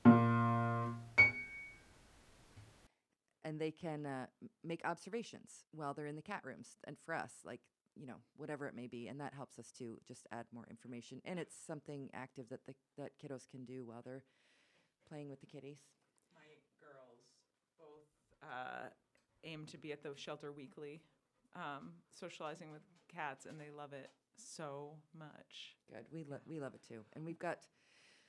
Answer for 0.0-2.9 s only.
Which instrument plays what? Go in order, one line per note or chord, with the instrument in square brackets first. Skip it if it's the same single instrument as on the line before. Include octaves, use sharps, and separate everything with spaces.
[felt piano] A#2
C#7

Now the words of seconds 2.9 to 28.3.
And they can uh, make observations while they're in the cat rooms. And for us, like, you know, whatever it may be. And that helps us to just add more information. And it's something active that, the, that kiddos can do while they're playing with the kitties. My girls both uh, aim to be at the shelter weekly, um, socializing with cats, and they love it so much. Good. We lo- we love it too, and we've got